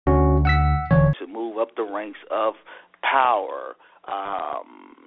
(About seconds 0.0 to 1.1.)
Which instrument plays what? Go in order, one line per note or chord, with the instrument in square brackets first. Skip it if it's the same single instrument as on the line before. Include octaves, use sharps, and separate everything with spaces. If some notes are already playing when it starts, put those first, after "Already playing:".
[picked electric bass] D2 [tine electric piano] C#4 F#4
[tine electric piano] F#5 E6 B6
[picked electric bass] D#1 D3 E3 [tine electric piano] C#5